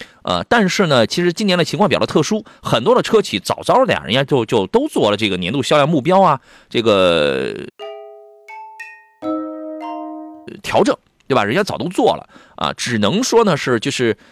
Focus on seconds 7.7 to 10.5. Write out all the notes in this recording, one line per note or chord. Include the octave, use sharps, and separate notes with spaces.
G#4 E5 G5
A5 C#7
A#6 D#7 E7
D#4 C5 F#5 E6
F5 A#5 C6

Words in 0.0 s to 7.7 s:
呃，但是呢，其实今年的情况比较的特殊，很多的车企早早的呀，人家就就都做了这个年度销量目标啊，这个